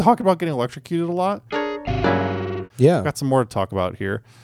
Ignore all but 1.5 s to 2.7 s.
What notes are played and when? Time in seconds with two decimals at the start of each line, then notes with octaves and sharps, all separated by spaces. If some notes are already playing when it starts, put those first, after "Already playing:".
1.52 D4 G#4 A#4 C#5
1.87 G#1 C3 F#4 G4 F5
2.04 G2 C#3 F#3 A#3 C#4 E4 D5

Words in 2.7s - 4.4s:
Yeah. Got some more to talk about here.